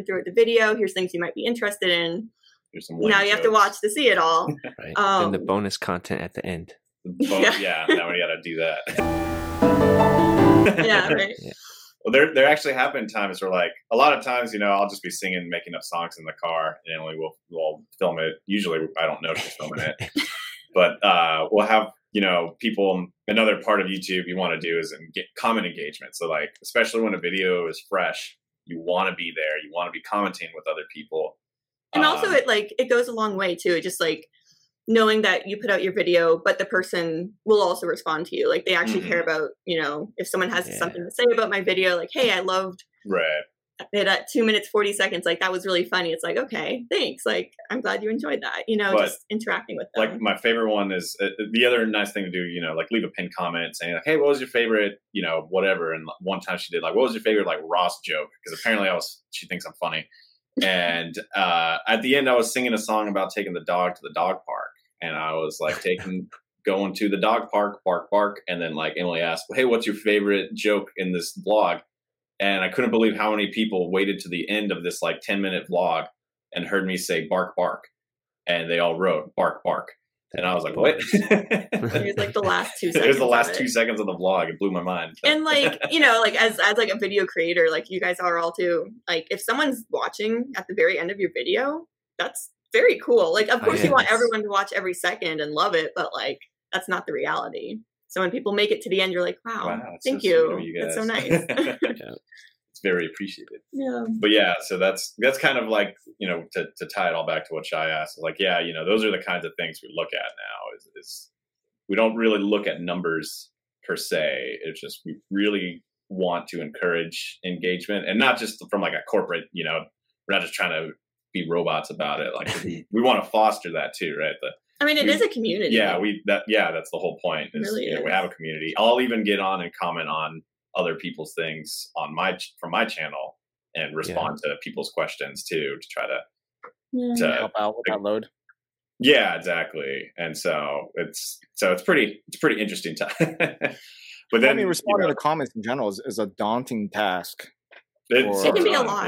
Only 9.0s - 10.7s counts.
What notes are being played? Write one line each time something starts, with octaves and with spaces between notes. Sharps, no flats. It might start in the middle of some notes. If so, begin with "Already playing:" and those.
Already playing: E2 E3 D5 G5
G2 D3 B4 E5
A4 D5
E5 A5
E4 A4
A2 E3 D4 G4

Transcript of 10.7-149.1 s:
yeah right Well, there there actually have been times where like a lot of times, you know, I'll just be singing, making up songs in the car, and Emily will will film it. Usually, I don't know she's filming it, but uh, we'll have you know people. Another part of YouTube you want to do is get comment engagement. So like, especially when a video is fresh, you want to be there. You want to be commenting with other people. And also Um, it like it goes a long way too it just like knowing that you put out your video but the person will also respond to you like they actually Mhm. care about you know if someone has Yeah. something to say about my video like hey i loved right. it at two minutes 40 seconds like that was really funny it's like okay thanks like i'm glad you enjoyed that you know But, just interacting with them like my favorite one is uh, the other nice thing to do you know like leave a pin comment saying like hey what was your favorite you know whatever and one time she did like what was your favorite like ross joke because apparently i was she thinks i'm funny and uh at the end i was singing a song about taking the dog to the dog park. And i was like taking going to the dog park bark bark. And then like emily asked hey what's your favorite joke in this vlog? And i couldn't believe how many people waited to the end of this like 10 minute vlog and heard me say bark bark. And they all wrote bark bark and i was like what? It was like the last two seconds. it was the last two seconds of the vlog. It blew my mind. And like you know like as as like a video creator like you guys are all too like if someone's watching at the very end of your video that's very cool. Like of Oh, course you want everyone to watch every second and love it but like that's not the reality. So when people make it to the end you're like wow, Wow, thank so you, you that's so guys. nice it's very appreciated. Yeah. But yeah so that's that's kind of like you know to, to tie it all back to what shy asked like yeah you know those are the kinds of things we look at now is, is we don't really look at numbers per se. It's just we really want to encourage engagement and not just from like a corporate you know we're not just trying to be robots about it. Like we, we want to foster that too right? The, i mean it We- is a community. Yeah we that yeah that's the whole point is, Really you know, we have a community. I'll even get on and comment on other people's things on my from my channel and respond to people's questions too to try to Yeah. to help out with that load. Yeah, exactly. And so it's so it's pretty it's pretty interesting time. but then I mean, responding you know, to comments in general is, is a daunting task. it's, It can be a lot.